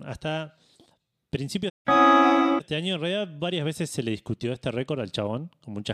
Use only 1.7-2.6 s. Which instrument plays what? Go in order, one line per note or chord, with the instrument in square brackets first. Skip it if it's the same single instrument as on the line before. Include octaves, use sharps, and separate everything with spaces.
[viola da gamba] C4 E4 [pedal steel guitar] C#4 [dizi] F#5 [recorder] D#6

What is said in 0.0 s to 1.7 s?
hasta principios